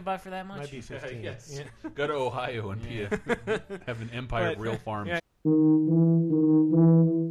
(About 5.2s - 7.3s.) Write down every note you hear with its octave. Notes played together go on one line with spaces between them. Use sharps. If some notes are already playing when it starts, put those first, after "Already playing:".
D#3
E3
D#3
E3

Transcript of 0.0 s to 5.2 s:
buy for that much? Might be fifteen. yes. Yeah. Go to Ohio and be a, have an empire of But, real farms. Yeah,